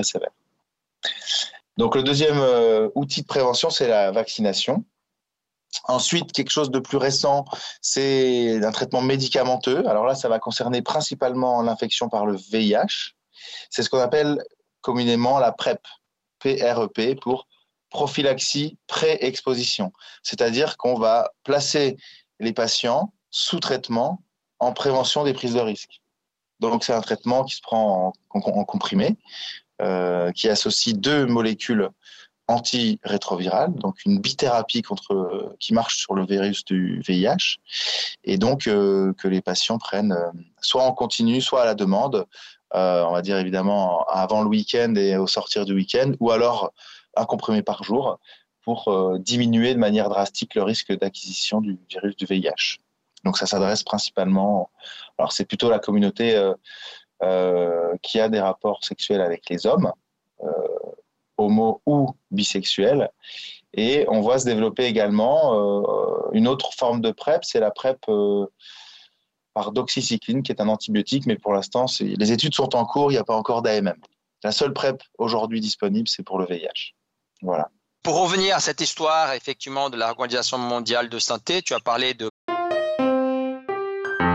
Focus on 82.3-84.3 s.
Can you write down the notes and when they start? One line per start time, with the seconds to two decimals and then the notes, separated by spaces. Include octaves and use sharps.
82.48 F4
82.71 D#5
82.99 C4
83.69 G4
84.05 G6
84.20 F2